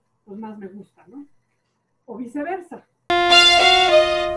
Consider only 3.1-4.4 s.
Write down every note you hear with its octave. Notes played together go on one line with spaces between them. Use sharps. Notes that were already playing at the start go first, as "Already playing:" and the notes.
Already playing: F4
F5
F#4 F5
F4 D#5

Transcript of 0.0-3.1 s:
pues más me gusta, ¿no? O viceversa,